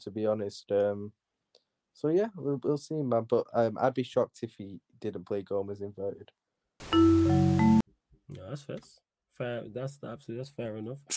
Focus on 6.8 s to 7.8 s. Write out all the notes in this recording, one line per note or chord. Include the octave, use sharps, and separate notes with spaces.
F#2 E4
C#3 F#3
A3